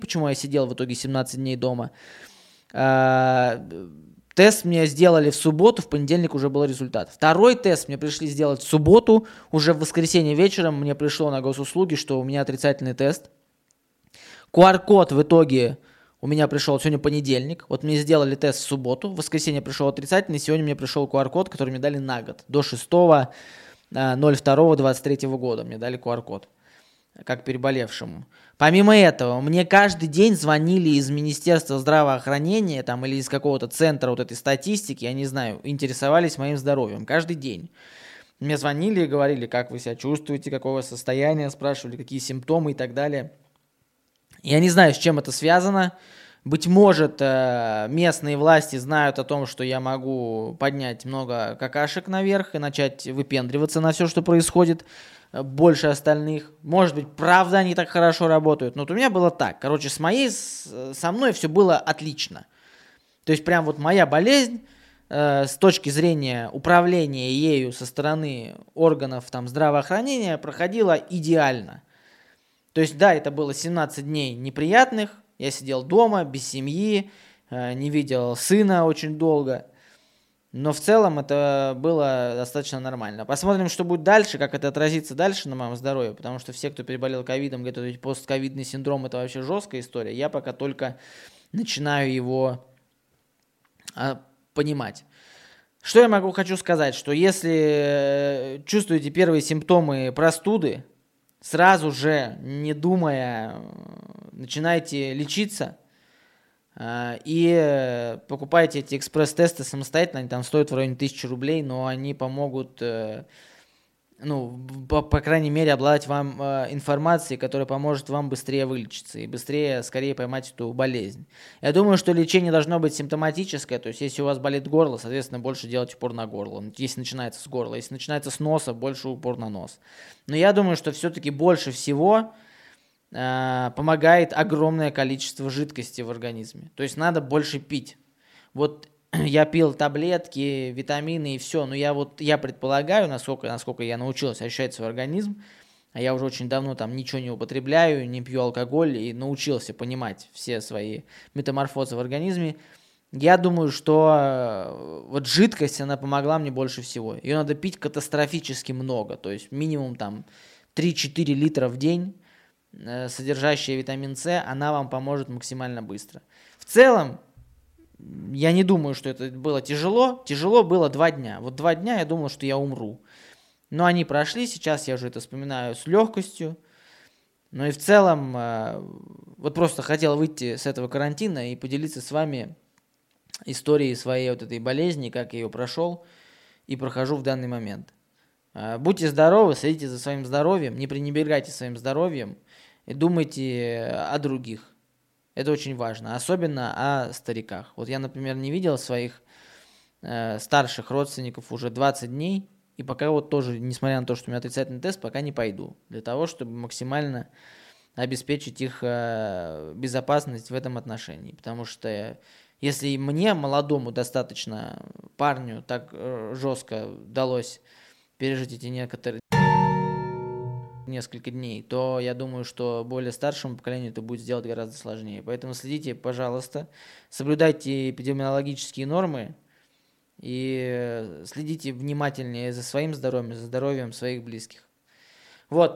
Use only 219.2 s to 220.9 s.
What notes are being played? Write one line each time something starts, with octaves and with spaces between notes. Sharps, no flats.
D2 B2 D3 F#3 A#4 A5